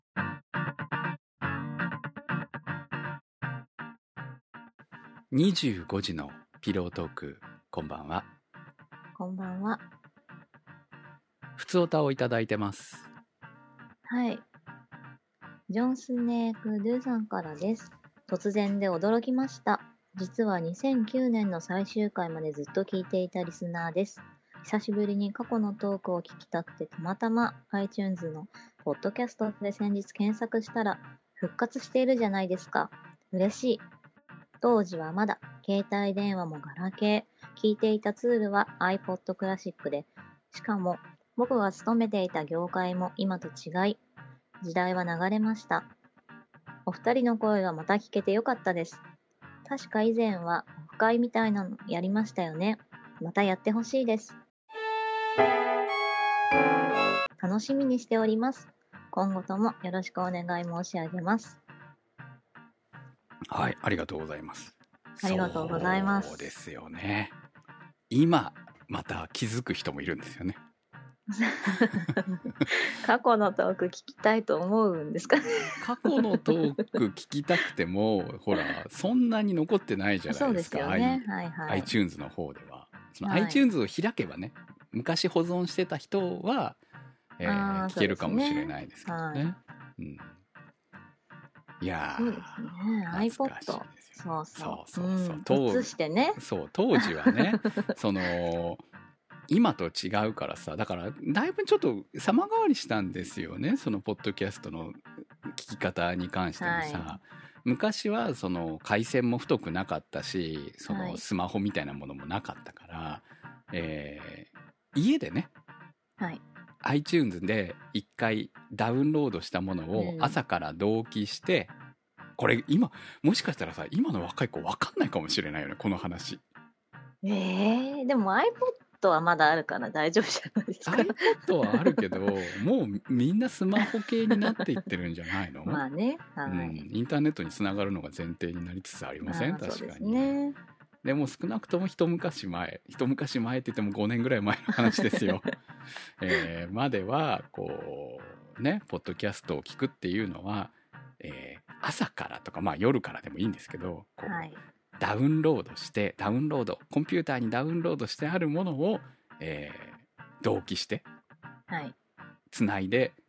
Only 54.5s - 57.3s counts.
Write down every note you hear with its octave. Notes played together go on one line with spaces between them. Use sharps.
A4 A5
B3 G#4 E5 G5
G#5 C#6
D3 E3 C4 C#4 D7
G1 C#5 F5 E6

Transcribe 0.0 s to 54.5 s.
25時の ピロートーク、こんばんは。こんばんは。普通歌をいただいてます。はい。ジョン・スネーク・ドゥさんからです。突然で驚きました。実は2009年の最終回までずっと聞いていたリスナーです。久しぶりに過去のトークを聞きたくてたまたま iTunes の ポッドキャストで先日検索したら復活しているじゃないですか。嬉しい。当時はまだ携帯電話もガラケー、聞いていたツールは iPod Classic で、しかも僕が勤めていた業界も今と違い、時代は流れました。お二人の声がまた聞けてよかったです。確か以前はオフ会みたいなのやりましたよね。またやってほしいです。